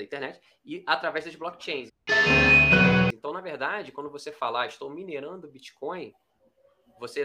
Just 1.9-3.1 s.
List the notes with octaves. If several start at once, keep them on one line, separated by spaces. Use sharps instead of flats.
G#4 E5 A6
D2 D3 C4 D#7
E1 F#3 B4 F#6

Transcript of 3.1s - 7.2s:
Então, na verdade, quando você falar estou minerando Bitcoin, você